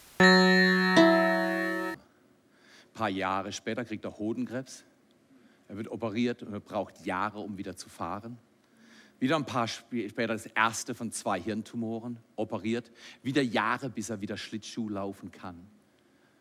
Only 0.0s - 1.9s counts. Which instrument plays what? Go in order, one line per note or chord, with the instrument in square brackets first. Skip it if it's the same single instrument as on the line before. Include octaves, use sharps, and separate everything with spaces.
[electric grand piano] F#3 [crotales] A6 A#6
[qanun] E4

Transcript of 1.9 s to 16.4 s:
Ein paar Jahre später kriegt er Hodenkrebs. Er wird operiert und er braucht Jahre, um wieder zu fahren. Wieder ein paar später das erste von zwei Hirntumoren, operiert. Wieder Jahre, bis er wieder Schlittschuh laufen kann.